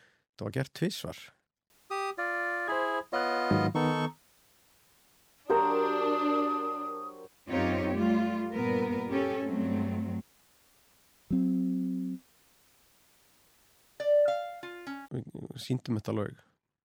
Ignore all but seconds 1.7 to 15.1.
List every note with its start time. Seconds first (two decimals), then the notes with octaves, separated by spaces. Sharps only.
1.91 G4 D#6
2.18 F4 D5
2.68 E4 G#4 C5 B5 G#6
3.13 B3 F4 C#5 D#5 F#6
3.51 G#2 D#3 F#3
3.75 D#3 B3 D#4 A4 C#6
5.50 F#3 D4 G4 A#4 C5 A#5 D#6
7.49 F#2 C4 D#4 F4 G4 C#5
7.96 G3 A3 F4
8.51 G2 A#2 B3 A#4 B4
9.09 C#4 G4 A4
9.44 G2 F#3 A3 C4
11.30 F#3 C4
14.00 D5
14.28 F5
14.63 F4
14.87 C#4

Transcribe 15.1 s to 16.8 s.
síndum þetta alveg